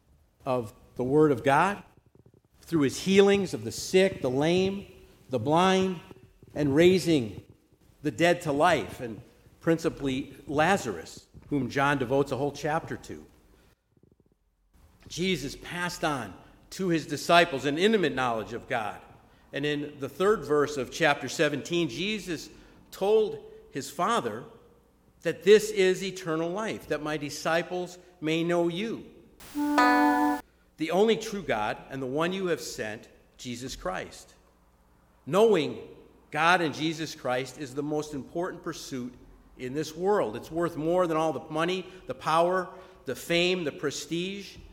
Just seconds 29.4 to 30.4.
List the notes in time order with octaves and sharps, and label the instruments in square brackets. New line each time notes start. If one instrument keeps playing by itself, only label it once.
[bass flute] D4
[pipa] B3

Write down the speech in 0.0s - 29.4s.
of the Word of God, through his healings of the sick, the lame, the blind, and raising the dead to life, and principally Lazarus, whom John devotes a whole chapter to. Jesus passed on to his disciples an intimate knowledge of God. And in the third verse of chapter 17, Jesus told his Father that this is eternal life, that my disciples may know you,